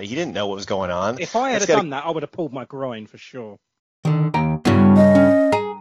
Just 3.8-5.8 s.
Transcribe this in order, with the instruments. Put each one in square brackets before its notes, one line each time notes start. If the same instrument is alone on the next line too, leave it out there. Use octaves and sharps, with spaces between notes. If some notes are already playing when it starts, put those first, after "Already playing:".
[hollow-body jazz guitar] D3 D#3
D#2 G5 A#5
[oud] G2 C#3 [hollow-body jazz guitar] B3 E4 F#4
[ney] D#5
[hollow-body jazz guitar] C#4
[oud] G#4 [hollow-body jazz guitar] A#5